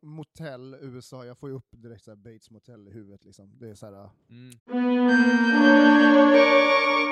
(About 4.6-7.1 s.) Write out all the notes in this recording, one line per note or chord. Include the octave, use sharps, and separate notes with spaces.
B3
A#3 G6
D4 C#5
A#4 C#6 D6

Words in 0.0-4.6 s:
motell USA, jag får ju upp direkt så här Bates motell i huvudet. Liksom. Det är så här, Mm.